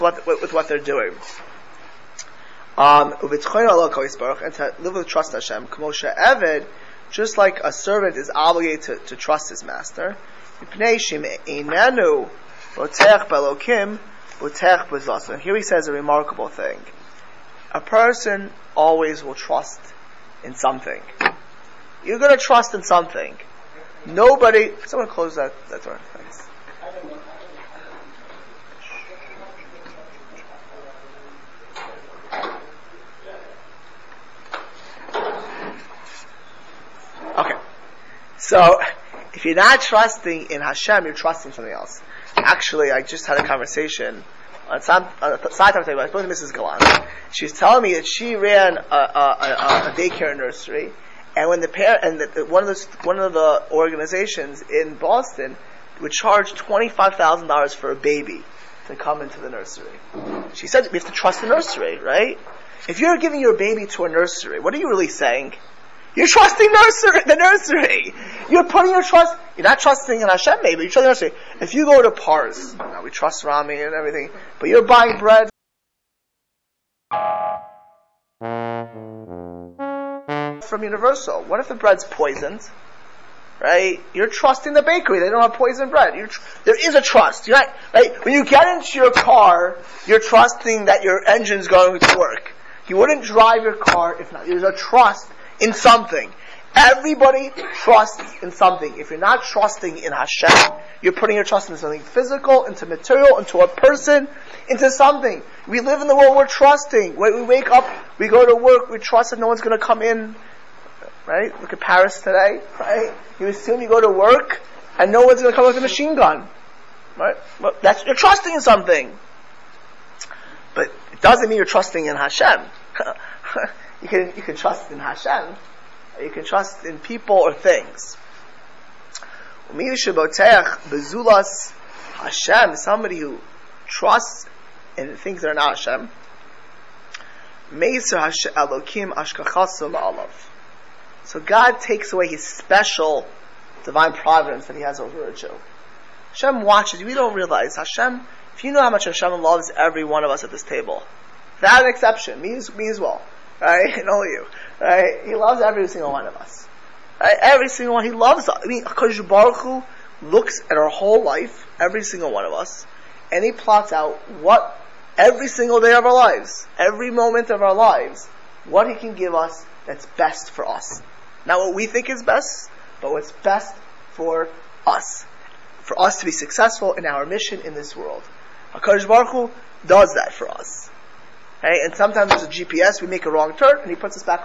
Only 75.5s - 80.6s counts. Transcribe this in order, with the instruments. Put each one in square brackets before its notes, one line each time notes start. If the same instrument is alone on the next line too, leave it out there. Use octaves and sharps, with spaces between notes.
[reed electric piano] D#5 E5 F#5 G#5 C6 D6
[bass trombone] A#2
A2
F2
C#4
D3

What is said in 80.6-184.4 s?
from Universal. What if the bread's poisoned? Right? You're trusting the bakery. They don't have poisoned bread. Tr- there is a trust. You're not, right? When you get into your car, you're trusting that your engine's going to work. You wouldn't drive your car if not. There's a trust in something. Everybody trusts in something. If you're not trusting in Hashem, you're putting your trust in something physical, into material, into a person, into something. We live in the world we're trusting. We wake up, we go to work, we trust that no one's going to come in. Right? Look at Paris today. Right? You assume you go to work and no one's going to come with a machine gun. Right? Well, that's you're trusting in something. But it doesn't mean you're trusting in Hashem. you can you can trust in Hashem you can trust in people or things. Bezulas Hashem, somebody who trusts in things that are not Hashem. Meiser Elokim Alav. So God takes away His special divine providence that He has over a Jew. Hashem watches. We don't realize Hashem. If you know how much Hashem loves every one of us at this table, without an exception, me me as well right? And all you, right? He loves every single one of us. Right? Every single one. He loves us. I mean, Hakadosh Baruch Hu looks at our whole life, every single one of us, and he plots out what every single day of our lives, every moment of our lives, what he can give us that's best for us. Not what we think is best, but what's best for us. For us to be successful in our mission in this world. HaKadosh Baruch Hu does that for us. And sometimes there's a GPS, we make a wrong turn, and he puts us back